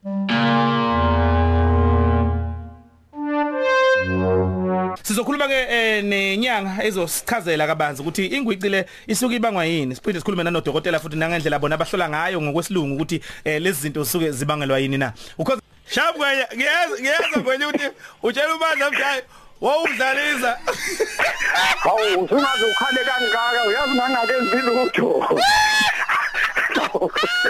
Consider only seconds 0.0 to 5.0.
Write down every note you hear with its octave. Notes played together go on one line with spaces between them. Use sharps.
G3
A#2 C#3
E2
D4
C5
F#2
F#3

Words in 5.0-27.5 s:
Sizokhuluma ke eh, nenyanga ezosichazela kabanzi ukuthi ingwici le isuke ibangwa yini. Siphinde sikhulume nanodokotela futhi nangendlela bona abahlola ngayo ngokwesilungu ukuthi eh, lezi zinto zisuke zibangelwa yini na. Because shabu kwenye ngiyeza ngiyeza kwenye ukuthi utshela ubandla mjayi wawumdlalisa Hawu usungaze ukhale kangaka uyazi ngangakenzi lutho.